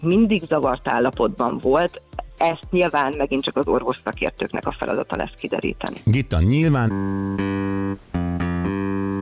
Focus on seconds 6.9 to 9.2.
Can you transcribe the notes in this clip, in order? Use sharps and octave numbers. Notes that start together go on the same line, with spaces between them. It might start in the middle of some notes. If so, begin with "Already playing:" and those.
Already playing: G2
G2
F2
F2
G2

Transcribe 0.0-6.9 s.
mindig zavart állapotban volt, ezt nyilván megint csak az orvos szakértőknek a feladata lesz kideríteni. Gitta, nyilván